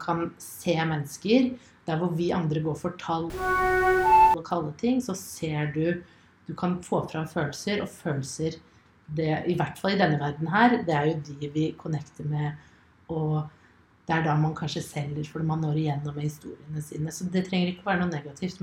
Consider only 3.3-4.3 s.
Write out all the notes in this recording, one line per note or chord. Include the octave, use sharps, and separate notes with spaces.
F#4
A5